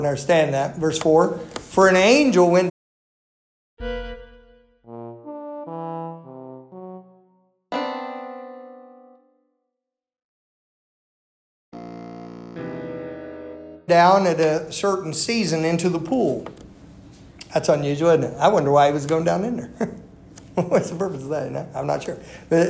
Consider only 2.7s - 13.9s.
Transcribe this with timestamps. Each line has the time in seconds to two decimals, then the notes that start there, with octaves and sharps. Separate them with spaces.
3.80 F1 A#3 B4
4.86 A#2
5.25 D4
5.67 E3
6.25 C3
6.72 F#3
7.72 B3 C4 D4
11.73 A#1 F5
12.56 E2 C3 E3 D#4 B4